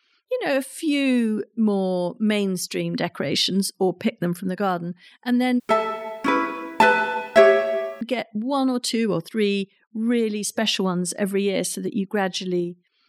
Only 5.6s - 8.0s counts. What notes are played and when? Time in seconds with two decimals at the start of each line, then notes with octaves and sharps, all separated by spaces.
5.69 A4 E5 A5
6.24 C#4 E4 B4
6.80 B4 E5 A5
7.36 G4 C#5 E5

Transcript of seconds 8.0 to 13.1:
get one or two or three really special ones every year so that you gradually